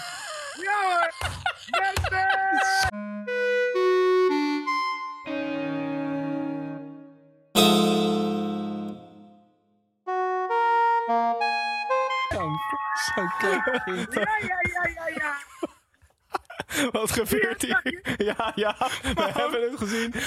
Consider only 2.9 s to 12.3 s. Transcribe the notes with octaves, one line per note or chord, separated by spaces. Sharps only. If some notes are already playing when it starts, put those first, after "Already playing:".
G#3
B4
F#4
D4
C6
D#3 C#4 D#4
G#2 F3 A4 E5 D#6
F#4
A#4
A#3
G#5
C5
C6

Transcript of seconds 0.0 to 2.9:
Ja hoor! Memphis!